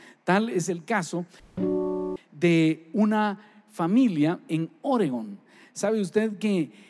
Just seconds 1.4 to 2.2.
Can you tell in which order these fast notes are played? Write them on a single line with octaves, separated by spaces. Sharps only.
F#3 D4 F#4